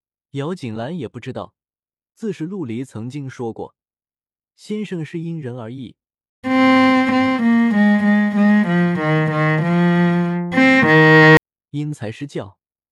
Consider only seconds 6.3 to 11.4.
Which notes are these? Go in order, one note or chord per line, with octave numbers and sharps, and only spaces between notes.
C4
C4
A#3
G#3
G#3
G#3
F3
D#3
D#3
F3
C4
D#3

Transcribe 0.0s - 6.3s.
姚锦兰也不知道。自是陆离曾经说过，先生是因人而异，